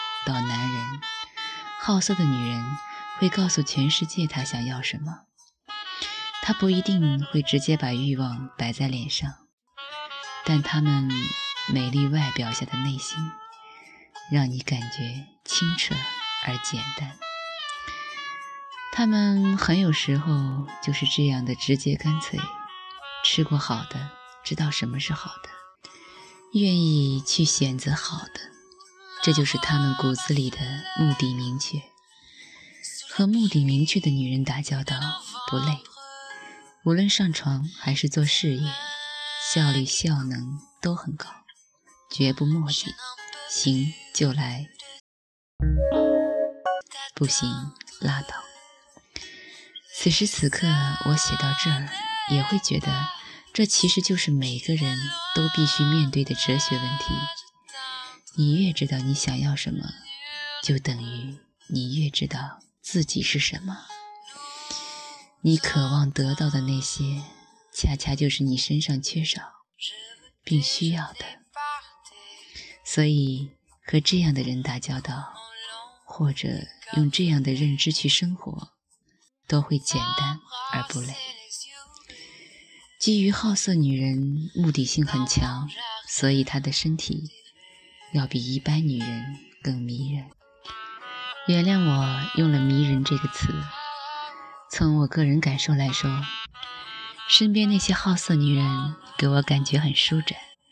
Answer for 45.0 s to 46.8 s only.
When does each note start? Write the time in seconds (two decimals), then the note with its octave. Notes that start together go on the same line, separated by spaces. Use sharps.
45.60 C2 D#3
45.77 C#5 D#5
45.92 C#4 D#4 A4
46.66 C#5 F#5 F#6